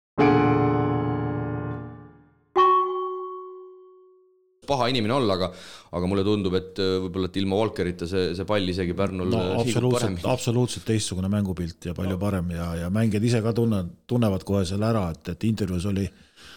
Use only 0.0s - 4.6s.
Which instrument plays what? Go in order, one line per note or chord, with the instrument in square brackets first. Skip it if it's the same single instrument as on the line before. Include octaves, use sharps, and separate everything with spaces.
[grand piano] E1 A#2 D3 G#4 F#5 D7
[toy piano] F#4 G5 C#6